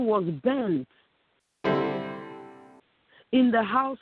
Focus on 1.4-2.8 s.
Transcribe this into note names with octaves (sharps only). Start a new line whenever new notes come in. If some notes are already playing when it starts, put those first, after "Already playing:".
D3 G3 C4 E4